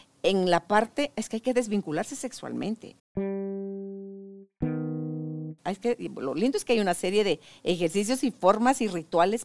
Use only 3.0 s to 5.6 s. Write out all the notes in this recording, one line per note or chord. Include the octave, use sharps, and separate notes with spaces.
G3
D#3 B3